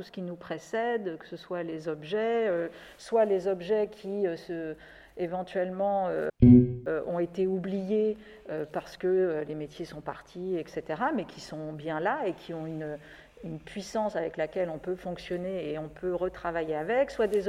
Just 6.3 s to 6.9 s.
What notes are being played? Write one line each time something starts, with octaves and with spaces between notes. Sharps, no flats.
B2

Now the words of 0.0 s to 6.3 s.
ce qui nous précède, que ce soit les objets, euh, soit les objets qui éventuellement